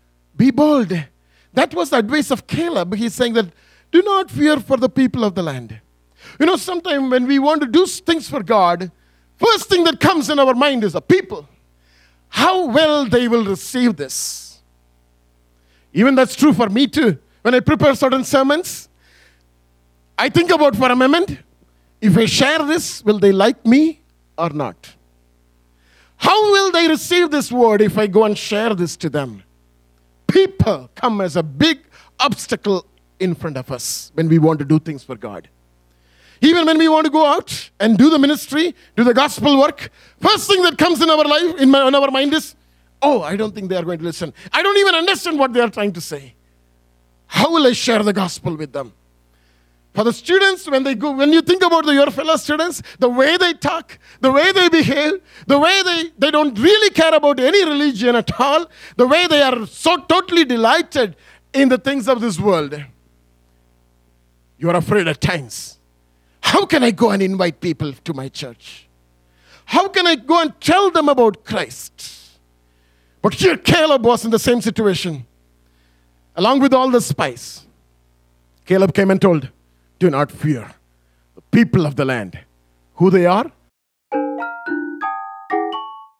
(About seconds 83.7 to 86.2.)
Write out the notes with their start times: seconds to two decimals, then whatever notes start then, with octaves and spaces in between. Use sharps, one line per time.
84.12 D4 A#4 C5 G#5
84.38 F5 A#5 F6
84.66 D4 E4 F4 F#6
85.01 G5 A5 D#6 G#6
85.50 E4 G#4 F#5 G5 D6 A#6
85.72 A5 C#6 F#7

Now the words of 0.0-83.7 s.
be bold. That was the advice of Caleb. He's saying that do not fear for the people of the land. You know, sometimes when we want to do things for God, first thing that comes in our mind is the people. How well they will receive this. Even that's true for me too. When I prepare certain sermons, I think about for a moment if I share this, will they like me or not? How will they receive this word if I go and share this to them? People come as a big obstacle in front of us when we want to do things for God. Even when we want to go out and do the ministry, do the gospel work, first thing that comes in our life, in, my, in our mind is, Oh, I don't think they are going to listen. I don't even understand what they are trying to say. How will I share the gospel with them? For the students, when they go, when you think about the, your fellow students, the way they talk, the way they behave, the way they, they don't really care about any religion at all, the way they are so totally delighted in the things of this world, you are afraid at times. How can I go and invite people to my church? How can I go and tell them about Christ? But here Caleb was in the same situation, along with all the spies. Caleb came and told, Do not fear the people of the land. Who they are?